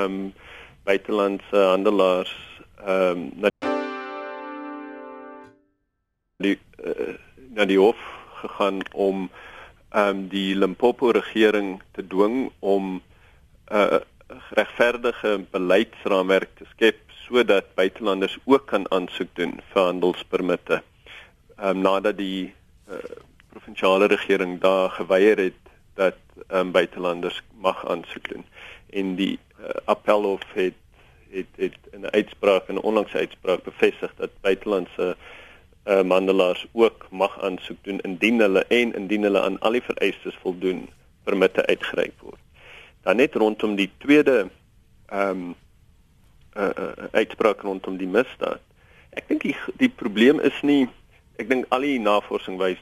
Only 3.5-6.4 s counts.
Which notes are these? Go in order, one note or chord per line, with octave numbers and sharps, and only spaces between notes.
C4 D4 G4 A4 D5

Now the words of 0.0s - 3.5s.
um, buitelandse handelaars ehm um, na